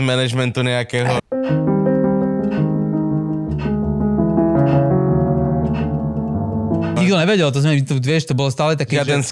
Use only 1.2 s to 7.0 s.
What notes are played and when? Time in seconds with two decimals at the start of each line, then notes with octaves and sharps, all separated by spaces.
1.32 C4
1.49 D#3
1.67 G3
1.86 C4
2.04 G3
2.22 C4
2.39 G#3
2.57 D#3
2.75 G#3
2.93 D#4
3.11 D#3
3.28 D#4
3.46 D2
3.65 G#3
3.82 D2
4.00 G#3
4.18 E3
4.37 E3
4.55 C#3
4.73 C#3
4.90 F#3
5.08 D#2
5.26 D#2
5.45 D#2
5.62 A3
5.81 D3
5.98 A3
6.17 A3
6.34 G2
6.51 A3
6.71 E3